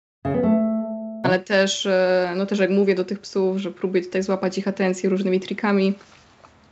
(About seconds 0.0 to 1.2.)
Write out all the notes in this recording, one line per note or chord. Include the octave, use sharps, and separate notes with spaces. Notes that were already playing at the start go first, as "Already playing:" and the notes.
C#3
B3
A3